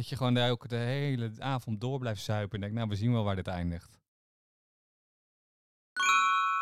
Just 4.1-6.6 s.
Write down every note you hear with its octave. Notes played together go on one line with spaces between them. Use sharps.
C#6 E6 F#6 D7 D#7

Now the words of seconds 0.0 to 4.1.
Ja. Ja. Dat je gewoon daar ook de hele avond door blijft zuipen. En denkt, nou, we zien wel waar dit eindigt.